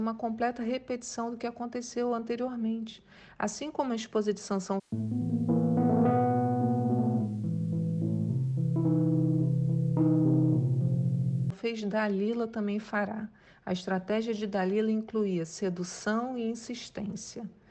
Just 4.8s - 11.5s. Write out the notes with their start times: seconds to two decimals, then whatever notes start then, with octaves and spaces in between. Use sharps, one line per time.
4.92 A2 A3
5.11 B3
5.21 E3
5.30 A#3
5.49 E3 A#3
5.77 A2 B3
5.89 A3
5.97 A#3
6.05 B2 B3
6.32 B2
6.61 B2 A#3
6.80 A3
6.89 B2
6.98 A3
7.17 A2 G#3
7.44 E3
7.72 E3
8.01 A2
8.29 C3
8.57 E3
8.76 E4
8.85 E3 D#4
9.13 C3
9.41 C3
9.69 E3
9.97 E3 D#4
10.24 C3
10.52 A#2
10.81 F3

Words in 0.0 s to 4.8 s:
uma completa repetição do que aconteceu anteriormente. Assim como a esposa de Sansão